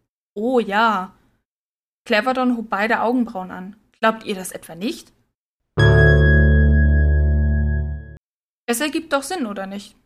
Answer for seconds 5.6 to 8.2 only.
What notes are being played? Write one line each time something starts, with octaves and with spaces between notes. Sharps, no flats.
D2 A2 G#6